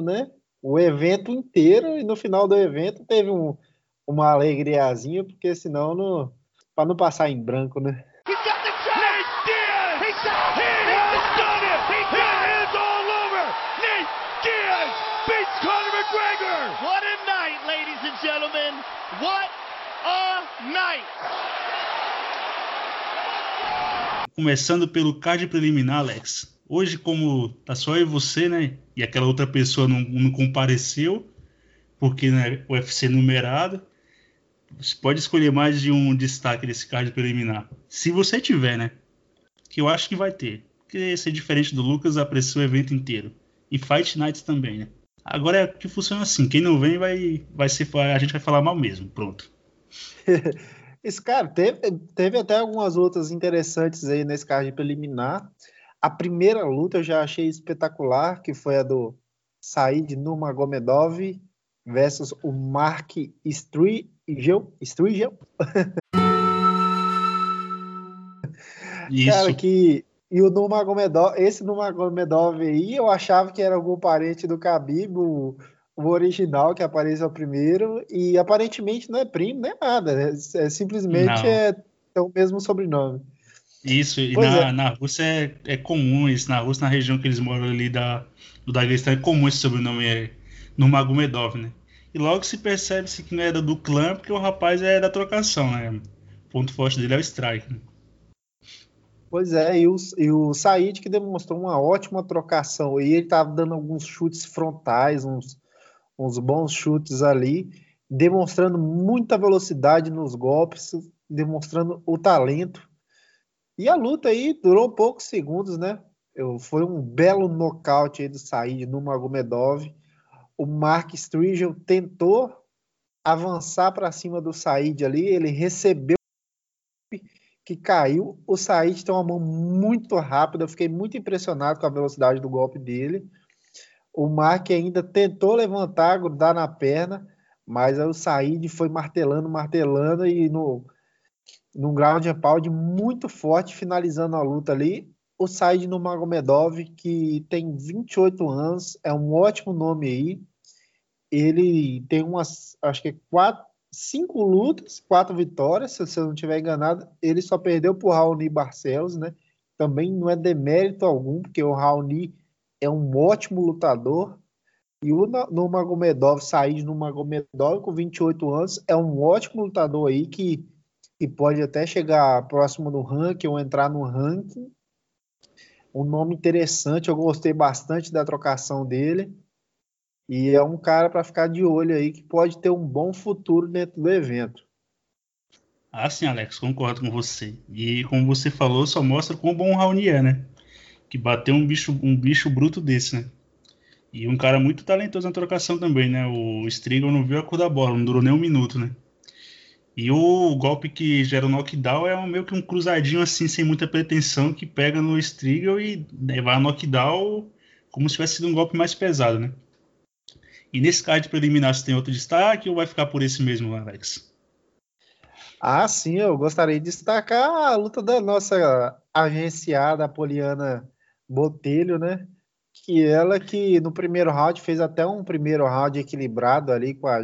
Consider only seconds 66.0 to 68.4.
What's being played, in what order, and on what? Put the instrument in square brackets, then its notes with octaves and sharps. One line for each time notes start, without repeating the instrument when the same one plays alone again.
[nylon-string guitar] F#3 A4 [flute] E6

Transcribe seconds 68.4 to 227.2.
Isso. Cara, que e o Nurmagomedov, esse Nurmagomedov aí, eu achava que era algum parente do Khabib, o, o original que aparece ao primeiro, e aparentemente não é primo, nem nada, né? é, simplesmente é, é, o mesmo sobrenome. Isso, e na, é. na Rússia é, é, comum isso, na Rússia, na região que eles moram ali da, do Daguestão, é comum esse sobrenome é, no Magomedov, né? E logo se percebe-se que não era do clã, porque o rapaz é da trocação, né? O ponto forte dele é o strike, né? Pois é, e o, e o Said que demonstrou uma ótima trocação, e ele estava dando alguns chutes frontais, uns, uns bons chutes ali, demonstrando muita velocidade nos golpes, demonstrando o talento. E a luta aí durou poucos segundos, né? Eu, foi um belo nocaute aí do Said no Magomedov. O Mark Strigel tentou avançar para cima do Said ali, ele recebeu que caiu. O Said tem uma mão muito rápida, eu fiquei muito impressionado com a velocidade do golpe dele. O Mark ainda tentou levantar, grudar na perna, mas aí o Said foi martelando, martelando e no num ground and pound muito forte, finalizando a luta ali. O Said no Magomedov, que tem 28 anos, é um ótimo nome aí. Ele tem umas, acho que quatro, cinco lutas, quatro vitórias, se eu não estiver enganado. Ele só perdeu para o Raoni Barcelos, né? Também não é demérito algum, porque o Raoni é um ótimo lutador. E o Nurmagomedov, Said Nurmagomedov, com 28 anos, é um ótimo lutador aí que, que pode até chegar próximo do ranking ou entrar no ranking. Um nome interessante, eu gostei bastante da trocação dele. E é um cara para ficar de olho aí que pode ter um bom futuro dentro do evento. Ah, sim, Alex, concordo com você. E como você falou, só mostra quão bom o Raoni é, né? que bateu um bicho, um bicho bruto desse, né? E um cara muito talentoso na trocação também, né? O Strigo não viu a cor da bola, não durou nem um minuto, né? E o golpe que gera o knockdown é meio que um cruzadinho assim, sem muita pretensão, que pega no Strigo e né, vai a knockdown como se tivesse sido um golpe mais pesado, né? E nesse card preliminar, você tem outro destaque ou vai ficar por esse mesmo, Alex? Ah, sim, eu gostaria de destacar a luta da nossa agenciada Poliana Botelho, né? Que ela que no primeiro round fez até um primeiro round equilibrado ali com a